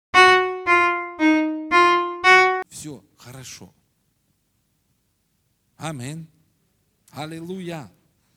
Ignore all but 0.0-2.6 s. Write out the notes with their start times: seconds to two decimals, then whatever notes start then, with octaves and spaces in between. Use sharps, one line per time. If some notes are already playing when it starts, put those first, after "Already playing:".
0.14 F#4
0.67 F4
1.19 D#4
1.71 F4
2.24 F#4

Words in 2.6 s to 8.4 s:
все хорошо. Амин. Аллилуйя.